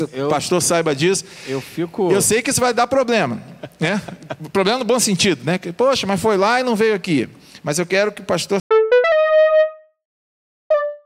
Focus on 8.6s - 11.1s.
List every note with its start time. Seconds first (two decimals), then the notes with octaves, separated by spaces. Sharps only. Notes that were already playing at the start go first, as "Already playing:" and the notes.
8.71 A4
8.92 B4
9.04 E5
9.12 D#5
10.70 D#5
10.74 D5